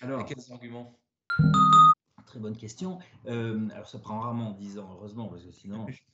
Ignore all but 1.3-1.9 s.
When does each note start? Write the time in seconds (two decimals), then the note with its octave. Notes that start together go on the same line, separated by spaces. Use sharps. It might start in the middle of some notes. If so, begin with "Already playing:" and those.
Already playing: F6
1.39 D#3 G3 C4
1.54 D#6
1.73 D#6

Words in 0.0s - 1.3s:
à Alors, quels arguments?